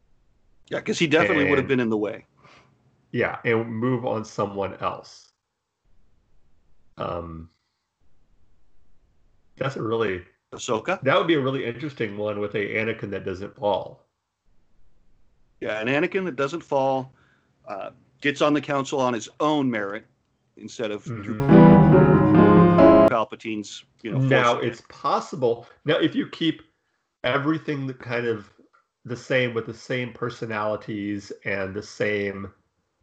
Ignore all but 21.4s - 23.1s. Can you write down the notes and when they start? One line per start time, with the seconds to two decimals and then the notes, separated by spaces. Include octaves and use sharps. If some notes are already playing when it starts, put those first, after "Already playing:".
Already playing: C#3
21.49 E3 G3 B3
21.70 D#2
21.92 C#3 F#3
22.13 G#2
22.34 F3 G#3
22.57 F3
22.78 G#3 C#4 E4